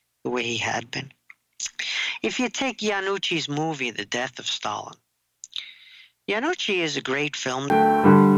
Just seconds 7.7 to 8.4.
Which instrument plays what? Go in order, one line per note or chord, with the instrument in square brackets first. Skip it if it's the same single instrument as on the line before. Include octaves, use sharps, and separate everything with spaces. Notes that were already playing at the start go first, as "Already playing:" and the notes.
Already playing: [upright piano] D3 F#3 A3 G5
D3 G3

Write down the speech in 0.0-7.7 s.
the way he had been. If you take Iannucci's movie, The Death of Stalin, Iannucci is a great film